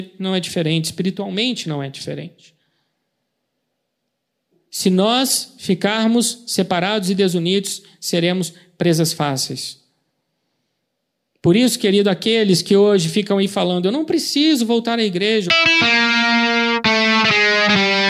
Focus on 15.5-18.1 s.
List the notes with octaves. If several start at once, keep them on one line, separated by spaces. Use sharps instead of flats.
E4
E4
A#3
A3
A3
G#3
G#3
G3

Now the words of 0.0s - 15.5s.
não é diferente. Espiritualmente não é diferente. Se nós ficarmos separados e desunidos, seremos presas fáceis. Por isso, querido, aqueles que hoje ficam aí falando, eu não preciso voltar à igreja,